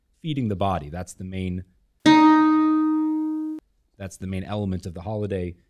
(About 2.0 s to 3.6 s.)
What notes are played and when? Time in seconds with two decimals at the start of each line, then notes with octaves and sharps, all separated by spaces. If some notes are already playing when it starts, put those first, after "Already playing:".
2.06 D#4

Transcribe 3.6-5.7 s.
that's the main element of the holiday.